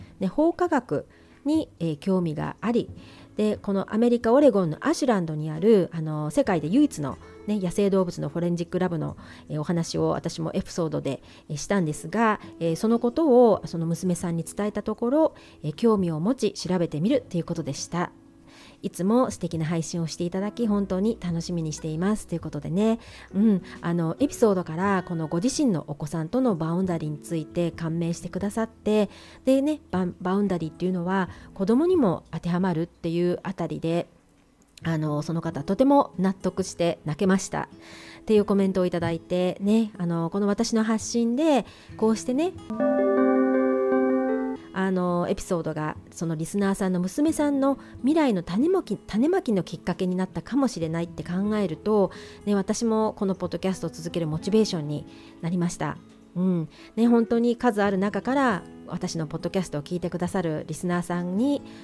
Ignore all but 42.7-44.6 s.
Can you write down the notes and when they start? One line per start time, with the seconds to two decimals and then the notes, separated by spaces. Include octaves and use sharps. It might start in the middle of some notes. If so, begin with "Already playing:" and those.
Already playing: A3
42.80 C4 D5
42.99 G4
43.17 C4 C5
43.36 C4
43.54 G4 C5
43.73 G4
43.92 C4 C5
44.10 C4
44.29 A4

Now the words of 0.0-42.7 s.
ね、法科学に、えー、興味がありでこのアメリカ・オレゴンのアシュランドにあるあの世界で唯一の、ね、野生動物の forensic lab の、えお話を私もエピソードで、えしたんですが、えそのことをその娘さんに伝えたところ、え興味を持ち調べてみるということでした。いつも素敵な配信をしていただき本当に楽しみにしています。ということでね、うん、あのエピソードからこのご自身のお子さんとのバウンダリーについて感銘してくださってでねバウンダリーっていうのは子供にも当てはまるっていうあたりであのその方とても納得して泣けましたっていうコメントをいただいてねあのこの私の発信でこうしてね